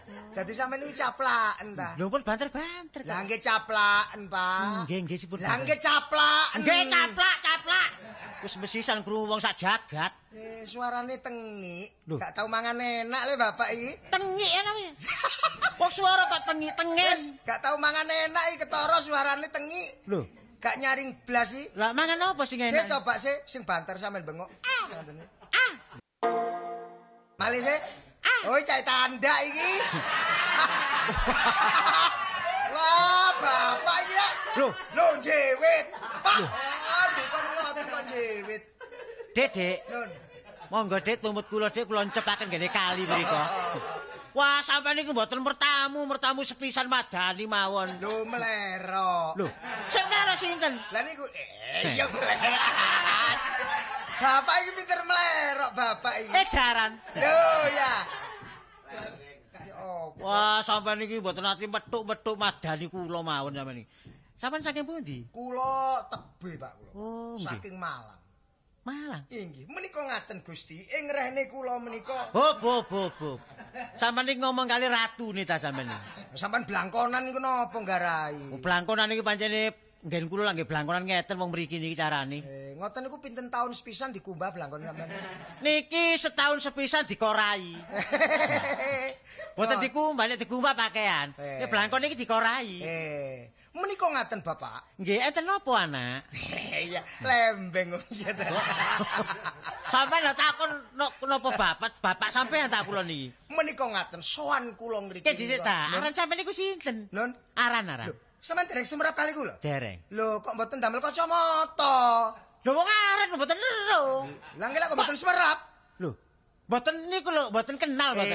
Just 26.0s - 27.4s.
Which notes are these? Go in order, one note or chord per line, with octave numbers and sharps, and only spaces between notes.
F3 A#3